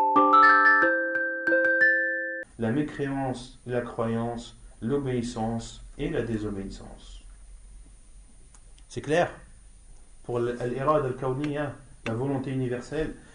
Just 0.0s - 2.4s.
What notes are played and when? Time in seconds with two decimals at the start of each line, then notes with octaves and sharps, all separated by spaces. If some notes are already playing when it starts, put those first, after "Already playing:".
Already playing: D4 G4 C5 A5
0.16 D4 G4 C5 D6
0.33 E6
0.43 A6
0.49 G6
0.65 A6
0.82 E4 C5 G6
1.15 G6
1.47 E4 C5 G6
1.65 G6
1.81 A6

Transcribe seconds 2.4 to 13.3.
la mécréance et la croyance, l'obéissance et la désobéissance. C'est clair Pour l'irada al-kawniya, la volonté universelle.